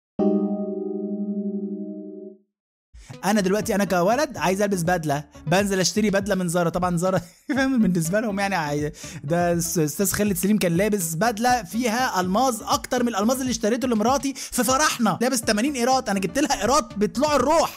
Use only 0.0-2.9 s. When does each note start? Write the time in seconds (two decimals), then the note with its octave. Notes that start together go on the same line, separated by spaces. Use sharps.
0.19 G3 G#3 D#4 F#4 G4 D#5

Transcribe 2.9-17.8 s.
أنا دلوقتي أنا كولد عايز البس بدله بنزل اشتري بدله من زارا. طبعا زارا فاهم؟ بالنسبة لهم يعني ده أستاذ خالد سليم كان لابس بدله فيها الماظ أكتر من الالماظ اللي اشتريته لمراتي في فرحنا. لابس 80 قيراط أنا جبت لها قيراط بطلوع الروح.